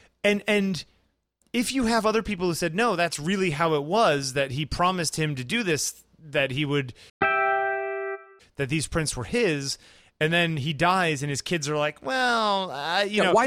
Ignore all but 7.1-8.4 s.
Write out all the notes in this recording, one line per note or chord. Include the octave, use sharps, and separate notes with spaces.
G4 E5 G5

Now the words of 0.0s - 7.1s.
and and if you have other people who said no, that's really how it was that he promised him to do this, that he would